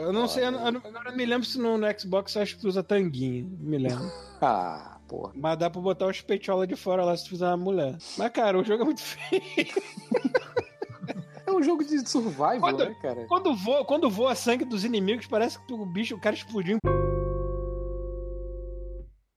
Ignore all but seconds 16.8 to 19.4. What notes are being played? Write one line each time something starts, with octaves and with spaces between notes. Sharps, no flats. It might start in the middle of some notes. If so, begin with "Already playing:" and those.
G1 F4 F#4 C5 C#6